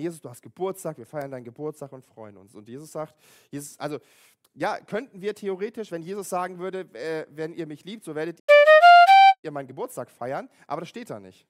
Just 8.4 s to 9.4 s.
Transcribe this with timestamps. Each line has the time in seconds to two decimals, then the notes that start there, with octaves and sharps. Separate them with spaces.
8.49 D5
8.66 D#5
8.81 F5
9.07 G5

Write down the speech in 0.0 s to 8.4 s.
Jesus, du hast Geburtstag, wir feiern deinen Geburtstag und freuen uns. Und Jesus sagt, Jesus, also ja, könnten wir theoretisch, wenn Jesus sagen würde, äh, wenn ihr mich liebt, so werdet